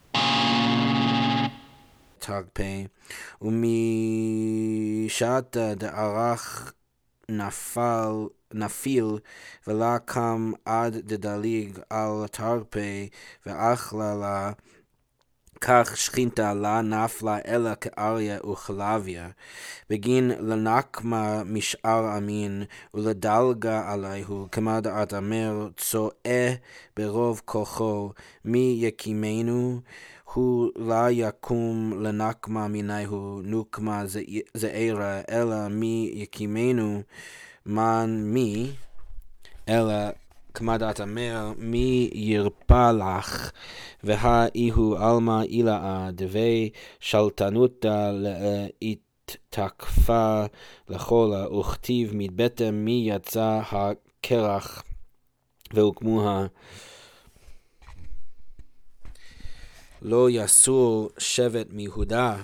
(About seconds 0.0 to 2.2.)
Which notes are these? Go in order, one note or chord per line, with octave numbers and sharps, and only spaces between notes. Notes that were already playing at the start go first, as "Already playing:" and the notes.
A#2 C#3